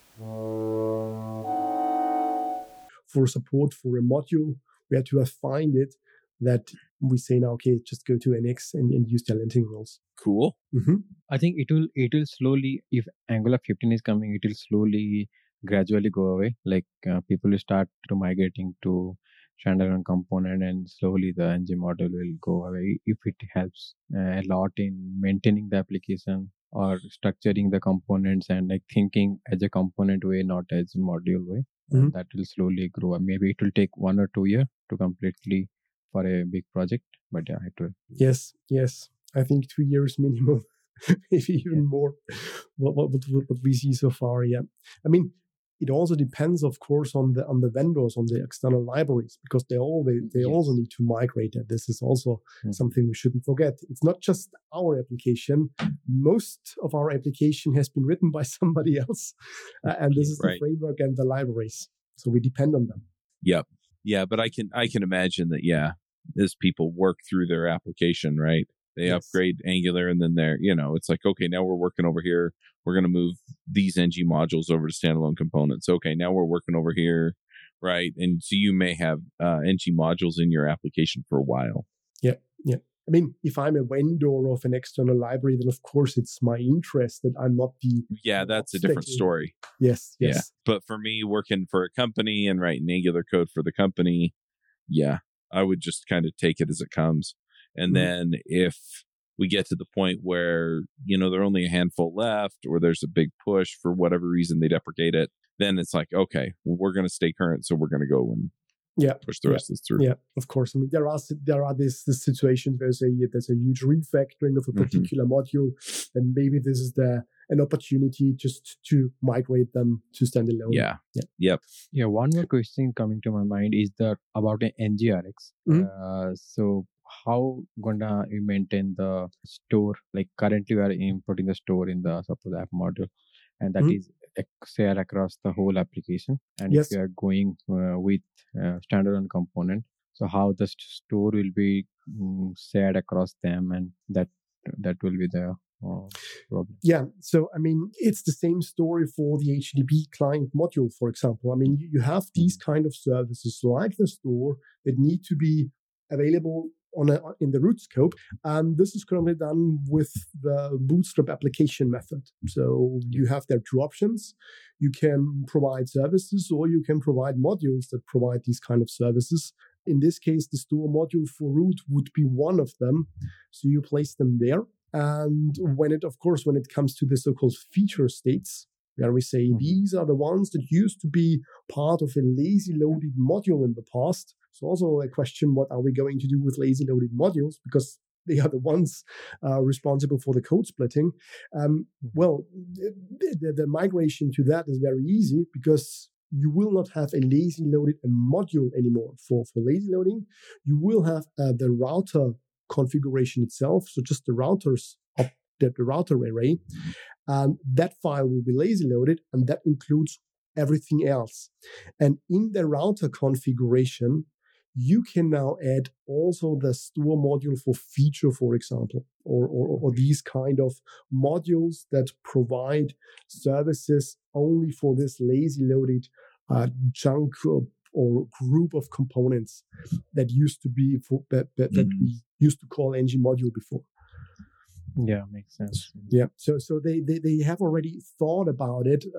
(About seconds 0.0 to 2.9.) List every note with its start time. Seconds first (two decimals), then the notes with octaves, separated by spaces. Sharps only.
0.18 A2
1.44 C4 D#4 E4 A4 C#5 F#5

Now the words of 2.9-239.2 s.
for support for a module, where to find it, that we say now, okay, just go to NX and, and use the linting rules. Cool. hmm I think it will it will slowly if Angular 15 is coming, it will slowly gradually go away. Like uh, people will start to migrating to standalone component, and slowly the ng module will go away. If it helps uh, a lot in maintaining the application or structuring the components and like thinking as a component way, not as a module way, Mhm. that will slowly grow. Maybe it will take one or two year to completely for a big project, but yeah, it will. Yes, yes. I think two years minimum, maybe even more. What, what, what, what we see so far, yeah. I mean, it also depends, of course, on the on the vendors, on the external libraries, because they all they, they Yes. also need to migrate it. This is also Hmm. something we shouldn't forget. It's not just our application. Most of our application has been written by somebody else, uh, and this is Right. the framework and the libraries. So we depend on them. Yep. Yeah, but I can I can imagine that yeah, as people work through their application, right? They Yes. upgrade Angular and then they're, you know, it's like, okay, now we're working over here. We're going to move these ng modules over to standalone components. Okay, now we're working over here, right? And so you may have uh, ng modules in your application for a while. Yeah. Yeah. I mean, if I'm a vendor of an external library, then of course it's my interest that I'm not the Yeah, that's a different story. yes, Yeah. yes, But for me, working for a company and writing Angular code for the company, yeah, I would just kind of take it as it comes. And Mhm. then if we get to the point where, you know, there are only a handful left or there's a big push for whatever reason they deprecate it, then it's like, okay, we're going to stay current. So we're going to go and Yeah. push the Yeah. rest of this through. Yeah, of course. I mean, there are there are these, these situations where say there's a huge refactoring of a Mhm. particular module, and maybe this is the an opportunity just to migrate them to standalone. Yeah. Yeah. Yep. Yeah, one more question coming to my mind is that about an NGRX. Mhm. Uh, so how gonna you maintain the store? Like currently we are importing the store in the suppose app module, and that Mhm. is ac- share across the whole application. And Yes. if you are going uh, with uh, standalone component, so how the st- store will be mm, shared across them, and that that will be the uh. Yeah. So, I mean, it's the same story for the HTTP client module, for example. I mean, you, you have these kind of services like the store that need to be available on a, in the root scope. And this is currently done with the bootstrap application method. So you have there two options. You can provide services or you can provide modules that provide these kind of services. In this case, the store module for root would be one of them. So you place them there. And when it, of course, when it comes to the so-called feature states, where we say Mhm. these are the ones that used to be part of a lazy loaded module in the past. So also a question, what are we going to do with lazy loaded modules? Because they are the ones uh, responsible for the code splitting. Um, well, the, the, the migration to that is very easy because you will not have a lazy loaded module anymore for, for lazy loading. You will have uh, the router configuration itself. So just the routers of the, the router array. And that file will be lazy loaded and that includes everything else. And in the router configuration, you can now add also the store module for feature, for example, or, or, or these kind of modules that provide services only for this lazy loaded uh, chunk or, or group of components that used to be for, that, that, that Mhm. we used to call ng module before. Yeah, makes sense. Yeah. So so they they, they have already thought about it.